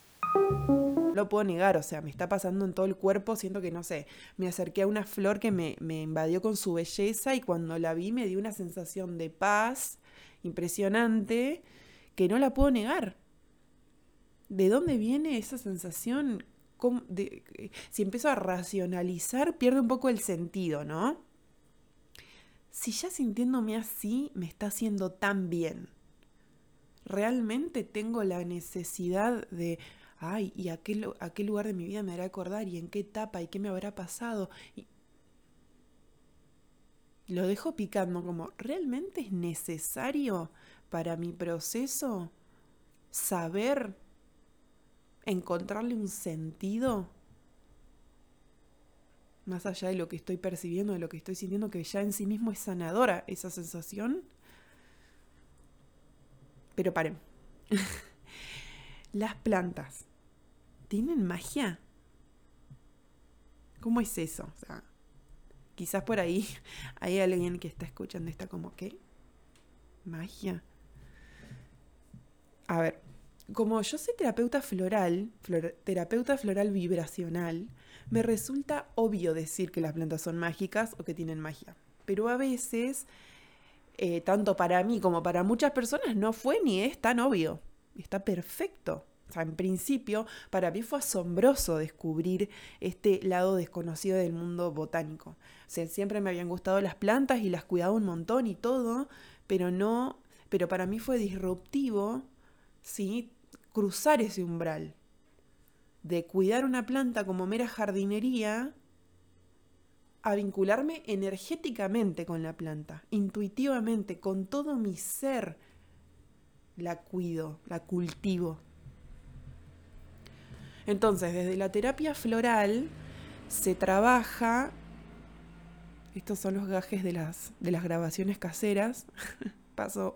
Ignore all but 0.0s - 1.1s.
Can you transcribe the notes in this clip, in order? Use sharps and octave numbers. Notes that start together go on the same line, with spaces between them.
D#6
G4
C#2
C#4
E4